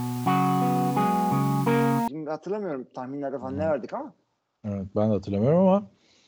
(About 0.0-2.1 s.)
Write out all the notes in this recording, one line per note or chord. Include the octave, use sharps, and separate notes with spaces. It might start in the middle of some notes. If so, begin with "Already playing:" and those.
Already playing: B2
C#3 F#3 F#4
B3
F#3 G#3 G#4
C#3
C#3 A#3 A#4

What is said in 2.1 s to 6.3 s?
Şimdi hatırlamıyorum tahminlerde falan ne verdik ama. Evet, ben de hatırlamıyorum ama